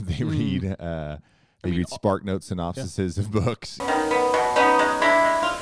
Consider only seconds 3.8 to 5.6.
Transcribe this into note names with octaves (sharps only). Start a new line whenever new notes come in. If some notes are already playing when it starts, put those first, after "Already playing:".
Already playing: B3 C#4
D#3
B3
B2
B3 C#4 D#4
G#3
G#3 D4 E4
G#3
F4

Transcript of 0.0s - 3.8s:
They Mm. read uh, they mean, read Spark Note synopsises of books.